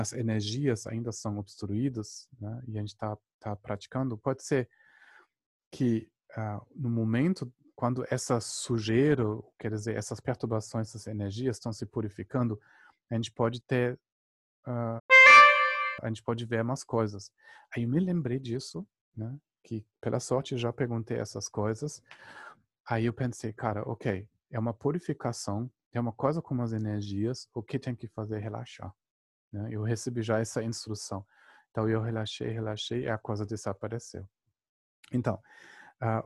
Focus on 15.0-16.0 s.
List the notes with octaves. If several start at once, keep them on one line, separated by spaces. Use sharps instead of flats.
C5
D5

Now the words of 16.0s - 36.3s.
a gente pode ver umas coisas. Aí eu me lembrei disso, né? Que pela sorte já perguntei essas coisas. Aí eu pensei, cara, ok, é uma purificação, é uma coisa como as energias, o que tem que fazer? Relaxar. Né? Eu recebi já essa instrução. Então eu relaxei, relaxei e a coisa desapareceu. Então, uh,